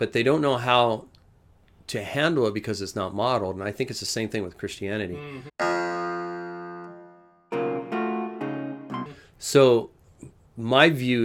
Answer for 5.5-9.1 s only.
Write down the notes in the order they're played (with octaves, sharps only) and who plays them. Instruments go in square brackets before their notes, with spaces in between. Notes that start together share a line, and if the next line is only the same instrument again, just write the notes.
[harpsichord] F2 F3
[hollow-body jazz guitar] B1 C#3 A#3 F4 A#4
A3 F4 F#4
C#3 D#4 G#4
C2 B2 C6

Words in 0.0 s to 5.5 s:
but they don't know how to handle it because it's not modeled. And I think it's the same thing with Christianity.